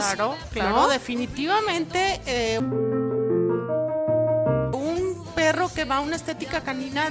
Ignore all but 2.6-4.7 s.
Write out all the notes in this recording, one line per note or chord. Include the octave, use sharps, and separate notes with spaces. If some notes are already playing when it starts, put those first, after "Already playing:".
Already playing: B2 C4
A3
C4
A3
F3
A#3
D#4
D#4
A#2 D#4
D#4
C2 C3 A#3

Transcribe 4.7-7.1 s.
un perro que va a una estética canina